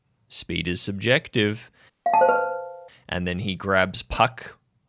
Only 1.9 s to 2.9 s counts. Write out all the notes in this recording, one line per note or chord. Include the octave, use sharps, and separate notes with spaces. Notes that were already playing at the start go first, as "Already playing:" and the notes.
F5
A5
C5
B4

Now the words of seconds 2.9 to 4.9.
And then he grabs Puck